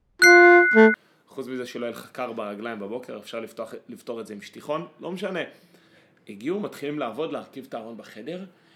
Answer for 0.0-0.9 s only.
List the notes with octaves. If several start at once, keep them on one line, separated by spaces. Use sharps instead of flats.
F4 F#6 C7
A3